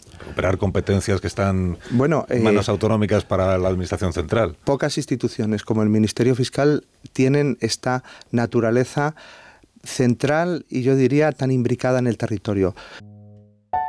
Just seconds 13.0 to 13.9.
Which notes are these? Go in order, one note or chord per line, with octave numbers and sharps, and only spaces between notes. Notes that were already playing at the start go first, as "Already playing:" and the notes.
Already playing: G#2
F#5 A5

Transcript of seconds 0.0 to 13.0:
recuperar competencias que están bueno, en manos eh, autonómicas para la Administración Central. Pocas instituciones como el Ministerio Fiscal tienen esta naturaleza central y yo diría tan imbricada en el territorio.